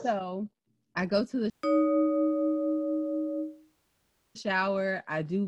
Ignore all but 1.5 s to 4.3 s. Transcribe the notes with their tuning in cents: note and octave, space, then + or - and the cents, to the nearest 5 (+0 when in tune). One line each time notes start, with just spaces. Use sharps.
D#4 +0 C#5 +35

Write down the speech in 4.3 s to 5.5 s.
shower, I do